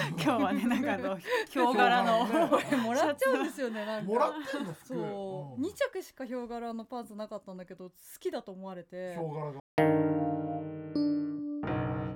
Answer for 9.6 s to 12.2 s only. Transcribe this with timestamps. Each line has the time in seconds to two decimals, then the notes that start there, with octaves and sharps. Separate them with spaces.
9.78 G2 D3 D#3 F5
10.95 D4
11.63 F#1 B1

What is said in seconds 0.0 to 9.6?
今日はねなんかあのヒョウ柄のもらっちゃうんですよねなんか。もらってんの服。そう、ん。2着しかヒョウ柄のパンツなかったんだけど好きだと思われて。ヒョウ柄が、うん。